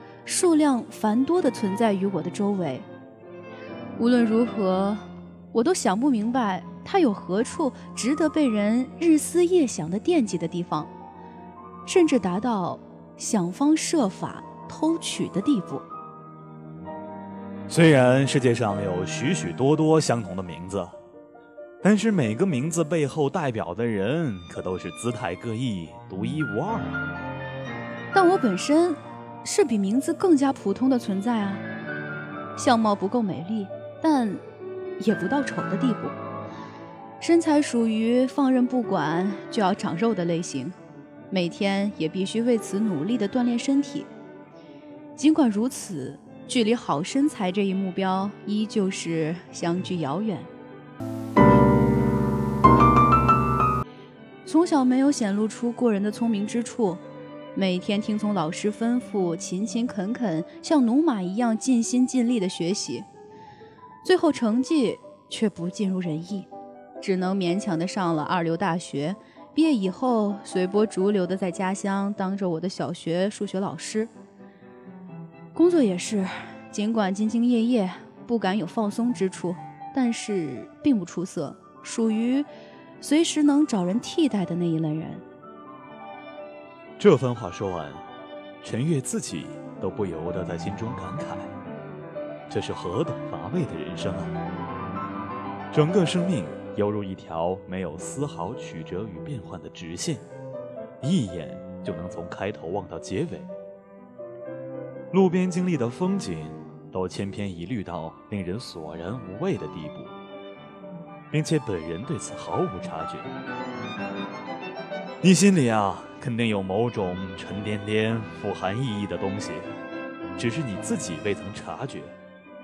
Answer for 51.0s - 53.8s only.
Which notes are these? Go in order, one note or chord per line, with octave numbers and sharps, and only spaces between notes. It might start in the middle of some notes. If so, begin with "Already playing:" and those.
Already playing: A2 C4
C#2 B2 G3 A#3 D4 B5
C2 B2 G3 A#3 D#4 C6
D6
D6
E6
E6
D#6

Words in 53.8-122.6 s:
从小没有显露出过人的聪明之处，每天听从老师吩咐，勤勤恳恳，像奴马一样尽心尽力的学习，最后成绩却不尽如人意，只能勉强的上了二流大学。毕业以后，随波逐流的在家乡当着我的小学数学老师。工作也是，尽管兢兢业业，不敢有放松之处，但是并不出色，属于。随时能找人替代的那一类人。这番话说完，陈月自己都不由得在心中感慨：这是何等乏味的人生啊！整个生命犹如一条没有丝毫曲折与变换的直线，一眼就能从开头望到结尾。路边经历的风景，都千篇一律到令人索然无味的地步。并且本人对此毫无察觉。你心里啊，肯定有某种沉甸甸、富含意义的东西，只是你自己未曾察觉。